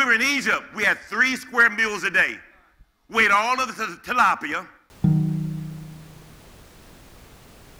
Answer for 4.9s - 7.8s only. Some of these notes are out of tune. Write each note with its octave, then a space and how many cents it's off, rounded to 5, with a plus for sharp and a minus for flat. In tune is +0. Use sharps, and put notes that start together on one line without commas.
D#3 +0 F#3 +0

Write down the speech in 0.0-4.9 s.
were in Egypt, we had three square meals a day. We had all of the tilapia.